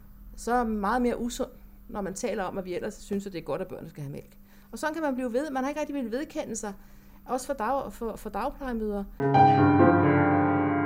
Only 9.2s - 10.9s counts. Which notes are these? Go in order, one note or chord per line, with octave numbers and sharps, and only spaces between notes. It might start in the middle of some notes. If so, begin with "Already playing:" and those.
Already playing: C#3
G#1 G5
G2
F3
D3